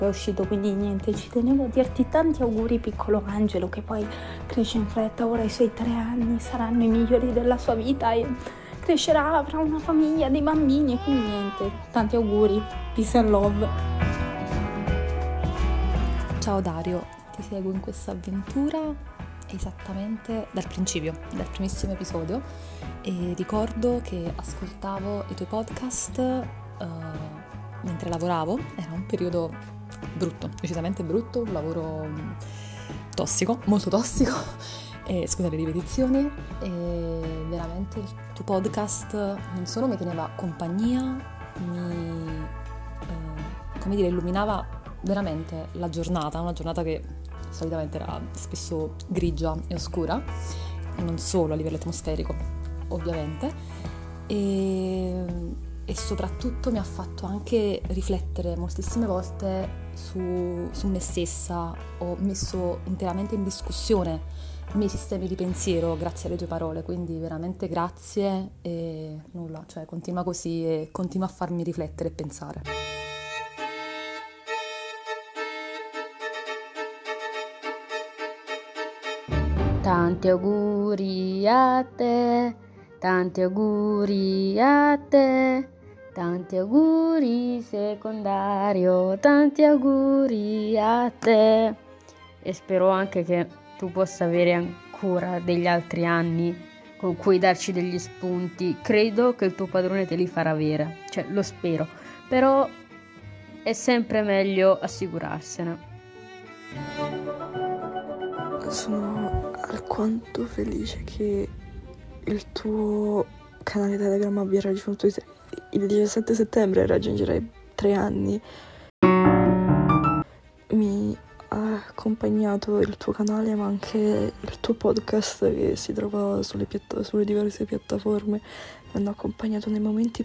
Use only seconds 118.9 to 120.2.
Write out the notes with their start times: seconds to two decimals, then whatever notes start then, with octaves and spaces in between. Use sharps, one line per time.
119.03 F#3 C#6
119.25 A#1
119.46 F#3
119.68 D2
119.89 D#3 D6
120.04 E6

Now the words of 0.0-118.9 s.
che è uscito, quindi niente, ci tenevo a dirti tanti auguri piccolo Angelo che poi cresce in fretta, ora i suoi tre anni saranno i migliori della sua vita e crescerà, avrà una famiglia, dei bambini e quindi niente, tanti auguri, peace and love. Ciao Dario, ti seguo in questa avventura esattamente dal principio, dal primissimo episodio. E ricordo che ascoltavo i tuoi podcast uh, mentre lavoravo, era un periodo brutto, decisamente brutto, un lavoro tossico, molto tossico, e, scusa le ripetizioni, e veramente il tuo podcast non solo mi teneva compagnia, mi, uh, come dire, illuminava veramente la giornata, una giornata che solitamente era spesso grigia e oscura, non solo a livello atmosferico, ovviamente, e, e soprattutto mi ha fatto anche riflettere moltissime volte su, su me stessa, ho messo interamente in discussione i miei sistemi di pensiero grazie alle tue parole, quindi veramente grazie e nulla, cioè continua così e continua a farmi riflettere e pensare. Tanti auguri a te, tanti auguri a te, tanti auguri secondario, tanti auguri a te. E spero anche che tu possa avere ancora degli altri anni con cui darci degli spunti. Credo che il tuo padrone te li farà avere, cioè lo spero, però è sempre meglio assicurarsene. Sono alquanto felice che il tuo canale Telegram abbia raggiunto il 17 settembre raggiungerai tre anni.